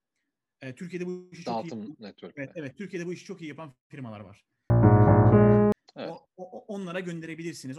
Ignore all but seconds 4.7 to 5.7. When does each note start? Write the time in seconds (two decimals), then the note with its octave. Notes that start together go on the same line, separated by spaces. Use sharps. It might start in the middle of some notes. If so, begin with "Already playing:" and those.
Already playing: A#1
4.83 G#2
5.07 A#1
5.32 G#3